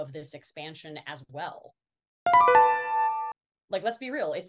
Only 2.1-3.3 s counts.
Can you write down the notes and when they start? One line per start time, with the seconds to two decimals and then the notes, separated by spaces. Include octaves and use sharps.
2.26 F5
2.33 B5
2.41 D6
2.48 B4
2.55 A5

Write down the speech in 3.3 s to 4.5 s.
like let's be real it's